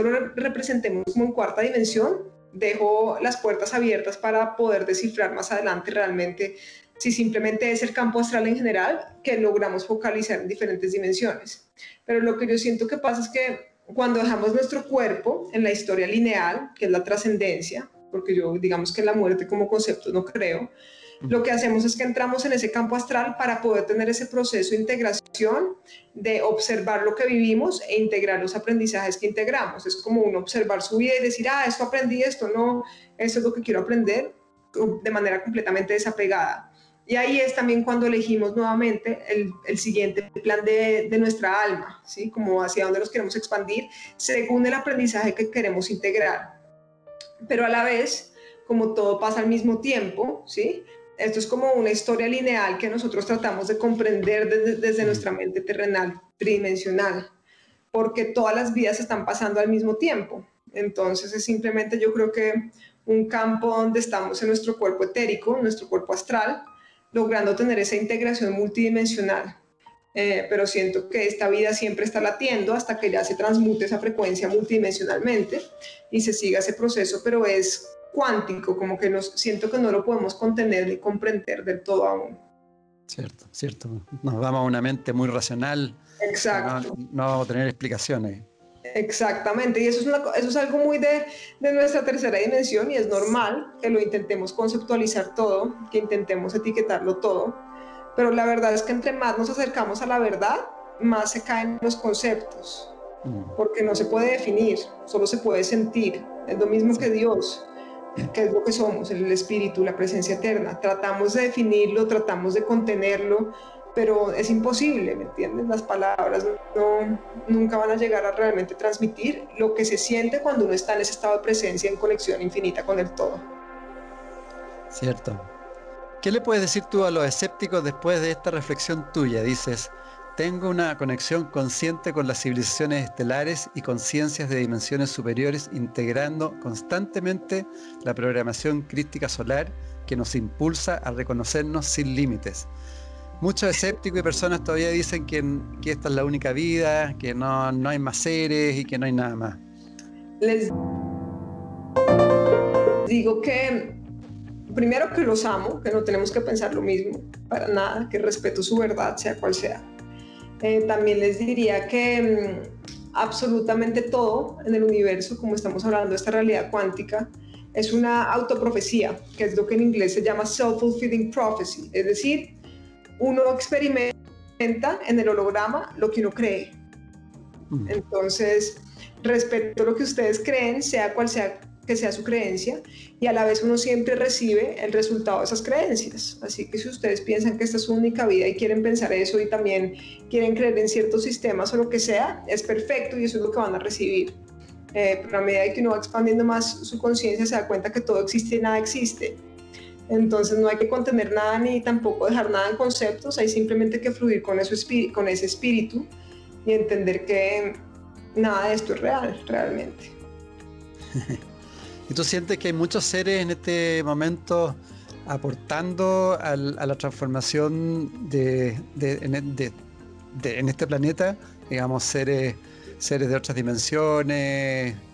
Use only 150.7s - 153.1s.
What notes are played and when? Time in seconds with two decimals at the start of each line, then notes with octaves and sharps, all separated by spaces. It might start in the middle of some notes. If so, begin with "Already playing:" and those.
Already playing: G1 F2 C3 E3
151.96 C5
152.08 A#1 A#2 F3 D5
152.19 D5
152.30 C5
152.46 C5
152.52 A#4
152.74 C5
152.87 A#4